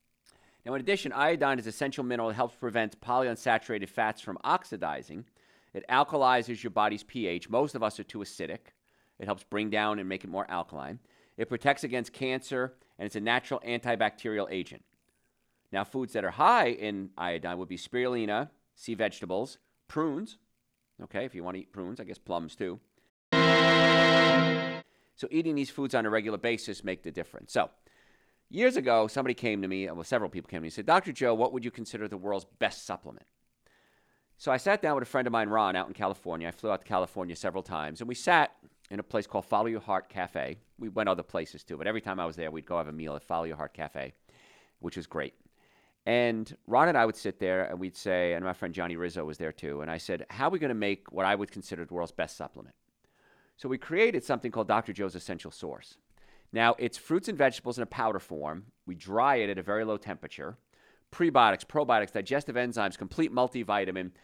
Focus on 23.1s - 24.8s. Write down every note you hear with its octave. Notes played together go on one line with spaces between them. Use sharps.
E3 C4 A#4